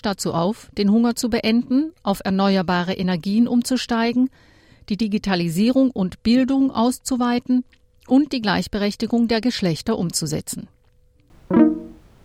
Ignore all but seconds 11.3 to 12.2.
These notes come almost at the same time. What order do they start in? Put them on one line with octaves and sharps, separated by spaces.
F#3 E4 A#3 D#4